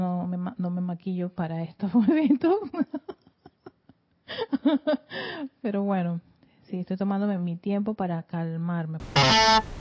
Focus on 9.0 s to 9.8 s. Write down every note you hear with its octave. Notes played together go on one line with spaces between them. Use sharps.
C#3
C3
A3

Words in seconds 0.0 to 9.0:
no me, no me maquillo para estos momentos. Pero bueno, sí, estoy tomándome mi tiempo para calmarme,